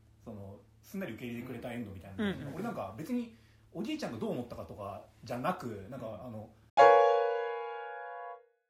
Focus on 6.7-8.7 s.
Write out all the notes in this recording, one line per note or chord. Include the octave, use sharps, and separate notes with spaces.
A#4 B4 C#5 F5 G#5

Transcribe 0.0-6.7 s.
そのすんなり受け入れてくれたエンドみたいな、うん。俺なんか別におじいちゃんがどう思ったかとかじゃなくなんかあの